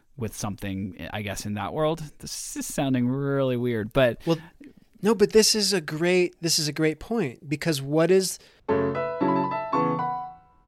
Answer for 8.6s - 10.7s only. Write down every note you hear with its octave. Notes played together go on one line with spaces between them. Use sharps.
F#2 C#3 A3 A4 C#5
B4 E5
C#3 F#3 C#4 E4 A5
B5
A5
B5
E5 A5
C#3 E3 B3 A5 C#6
F#5 B5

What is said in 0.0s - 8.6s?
with something i guess in that world. This is sounding really weird but well, No, but this is a great this is a great point because what is